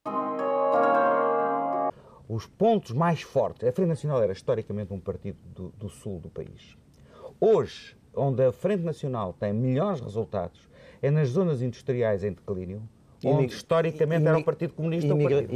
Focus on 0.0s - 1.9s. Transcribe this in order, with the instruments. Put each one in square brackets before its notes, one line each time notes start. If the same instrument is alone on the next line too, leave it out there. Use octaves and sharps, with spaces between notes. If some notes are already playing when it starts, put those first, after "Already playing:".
[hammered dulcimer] D#3 G#3 C4 D#5
C#5
D#3 A#3 C#4 C#5
C#5
C5
G#4
D#3 G#3 C#4
F#4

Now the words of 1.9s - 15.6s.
Os pontos mais fortes. A Frente Nacional era historicamente um partido do, do sul do país. Hoje, onde a Frente Nacional tem melhores resultados é nas zonas industriais em declínio, onde historicamente era o Partido Comunista imigra o partido.